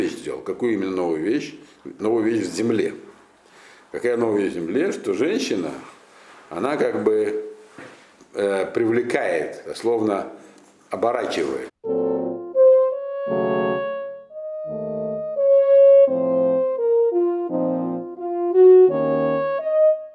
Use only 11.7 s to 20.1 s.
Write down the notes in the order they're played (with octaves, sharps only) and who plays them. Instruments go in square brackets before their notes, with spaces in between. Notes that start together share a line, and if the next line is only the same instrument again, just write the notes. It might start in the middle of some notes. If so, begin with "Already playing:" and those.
[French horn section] A#2 F#3 C4 A4
F4
C5
C#5
D#2 C#3 F#3 A3
D#5
D#2 D#3 A3
C#5
A2 F3 C4 C5
A#4
F4
A#2 F3 C4 D#4
F4
F4
F#4
D#2 D#3 A#3 C#4 C#5
D#5